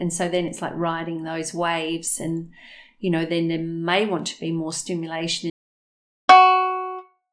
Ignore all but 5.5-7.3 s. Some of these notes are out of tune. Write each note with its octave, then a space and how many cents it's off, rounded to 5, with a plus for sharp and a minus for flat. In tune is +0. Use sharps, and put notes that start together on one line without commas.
F#4 +5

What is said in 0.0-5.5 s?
And so then it's like riding those waves and, you know, then there may want to be more stimulation